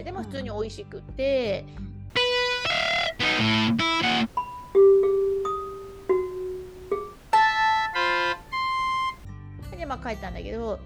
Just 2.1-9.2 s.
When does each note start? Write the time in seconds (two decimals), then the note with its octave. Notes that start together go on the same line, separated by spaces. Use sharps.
2.17 B4
2.66 E5 F5
3.20 B3 D#4
3.38 A2
3.80 E4
4.02 A#2 F#5
4.37 B5
4.75 G4
5.03 G#4
5.45 D#6
6.09 F#4
6.92 G#4
7.33 E5 A5
7.94 F4 C5 B5
8.52 C6